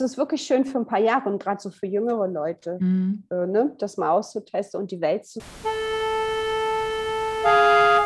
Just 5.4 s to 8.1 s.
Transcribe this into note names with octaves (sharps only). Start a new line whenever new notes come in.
A4
G#4 F5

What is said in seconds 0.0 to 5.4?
ist wirklich schön für ein paar Jahre und gerade so für jüngere Leute, mhm. äh, ne, das mal auszutesten und die Welt zu